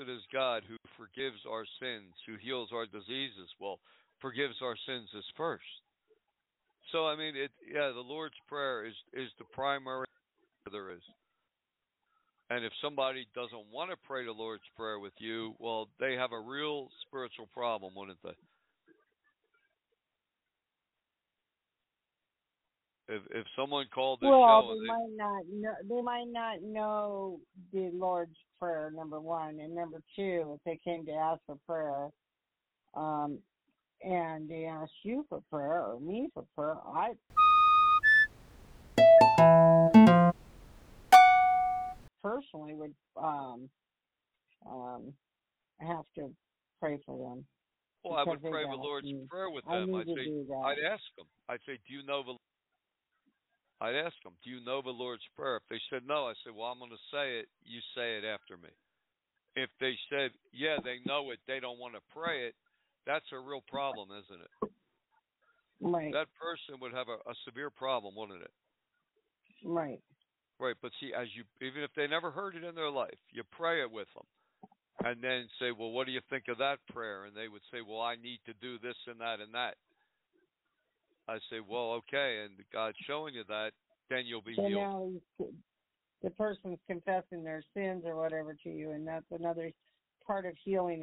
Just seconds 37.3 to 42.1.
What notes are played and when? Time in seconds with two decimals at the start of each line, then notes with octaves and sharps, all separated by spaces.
37.37 D#6
38.03 A6
38.98 E5
39.21 A5
39.38 E3
39.94 A3
40.07 F3
41.12 F#5 D6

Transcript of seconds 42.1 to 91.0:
personally would um, um, have to pray for them. Well, I would pray the Lord's me. prayer with them. I'd say, I'd ask them. I'd say, do you know the I'd ask them, do you know the Lord's Prayer? If they said no, I said, well, I'm going to say it. You say it after me. If they said, yeah, they know it, they don't want to pray it, that's a real problem, isn't it? Right. That person would have a, a severe problem, wouldn't it? Right. Right, but see, as you even if they never heard it in their life, you pray it with them, and then say, "Well, what do you think of that prayer?" And they would say, "Well, I need to do this and that and that." I say, well, okay, and God's showing you that, then you'll be so healed. Now the person's confessing their sins or whatever to you, and that's another part of healing